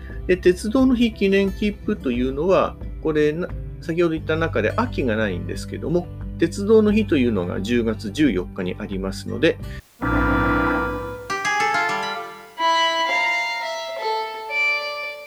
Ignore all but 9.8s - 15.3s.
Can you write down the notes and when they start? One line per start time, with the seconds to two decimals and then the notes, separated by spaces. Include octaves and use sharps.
10.02 A#1 G#2 A#3 C4 D4 E4 B4
11.30 G4
11.45 G#4
11.60 A4
11.74 F4
11.89 G3
12.03 B5
12.59 E4 B5
13.07 F5 A#5
13.63 E5
13.99 A4
14.51 D5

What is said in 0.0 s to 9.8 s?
で鉄道の日記念切符というのは、これ、先ほど言った中で秋がないんですけども、鉄道の日というのが10月14日にありますので、